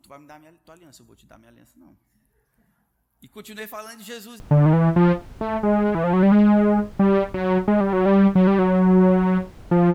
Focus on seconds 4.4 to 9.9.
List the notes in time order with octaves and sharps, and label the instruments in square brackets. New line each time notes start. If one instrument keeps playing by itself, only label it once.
[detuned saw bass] D3
D#3
E3
F3
A3
G#3
E3
F3
F#3
G3
G#3
G3
F#3
G#3
G3
F#3
G3
F#3
G3
F#3
F3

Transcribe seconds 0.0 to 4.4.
Tu vai me dar minha tua aliança, eu vou te dar minha aliança, não. E continuei falando de Jesus.